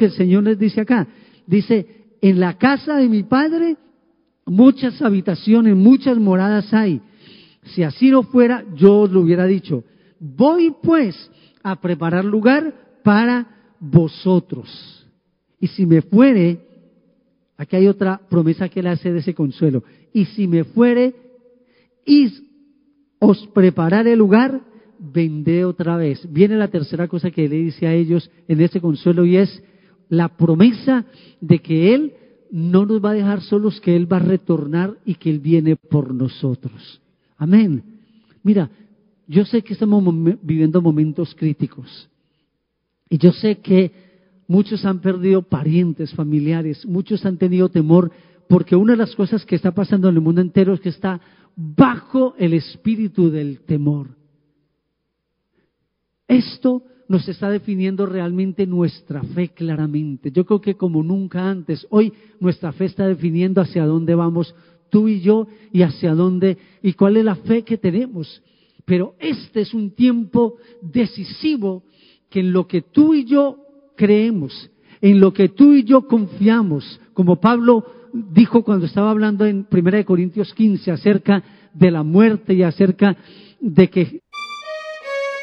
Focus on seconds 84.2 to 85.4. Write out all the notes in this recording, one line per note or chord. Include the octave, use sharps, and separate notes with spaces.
D6
D#5
C#5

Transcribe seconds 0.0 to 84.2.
el Señor les dice acá. Dice, en la casa de mi padre muchas habitaciones, muchas moradas hay. Si así no fuera, yo os lo hubiera dicho. Voy pues a preparar lugar para vosotros. Y si me fuere, aquí hay otra promesa que él hace de ese consuelo. Y si me fuere y os prepararé lugar, vendré otra vez. Viene la tercera cosa que le dice a ellos en ese consuelo y es, la promesa de que Él no nos va a dejar solos, que Él va a retornar y que Él viene por nosotros. Amén. Mira, yo sé que estamos viviendo momentos críticos y yo sé que muchos han perdido parientes, familiares, muchos han tenido temor porque una de las cosas que está pasando en el mundo entero es que está bajo el espíritu del temor. Esto nos está definiendo realmente nuestra fe claramente. Yo creo que como nunca antes, hoy nuestra fe está definiendo hacia dónde vamos tú y yo y hacia dónde y cuál es la fe que tenemos. Pero este es un tiempo decisivo que en lo que tú y yo creemos, en lo que tú y yo confiamos, como Pablo dijo cuando estaba hablando en 1 Corintios 15 acerca de la muerte y acerca de que